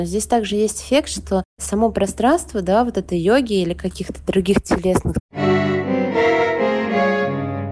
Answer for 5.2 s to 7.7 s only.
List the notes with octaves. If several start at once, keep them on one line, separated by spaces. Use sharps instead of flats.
G2 D3 G3 F#4 E5
F#3 G3 B3 C4
B3 E4 F#4 A#4 E5 F5
A3 A#3 C4 G#4 A#4 C5
G3 F4 G#4 C#5 F5
G2 C#3 G#3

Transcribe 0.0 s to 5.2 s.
здесь также есть эффект, что само пространство, да, вот этой йоги или каких-то других телесных